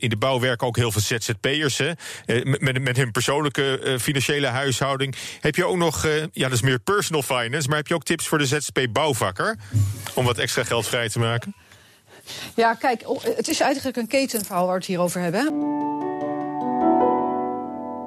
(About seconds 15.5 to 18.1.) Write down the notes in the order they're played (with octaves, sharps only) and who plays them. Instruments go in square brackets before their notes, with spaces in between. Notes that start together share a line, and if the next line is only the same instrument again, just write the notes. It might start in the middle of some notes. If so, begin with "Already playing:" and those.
Already playing: [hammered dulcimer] D3 [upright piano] D4
[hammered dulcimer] A4
A4
F#4
D3
F#4
B3
[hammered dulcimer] F#3 [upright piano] E4
[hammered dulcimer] F#4 [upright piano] B4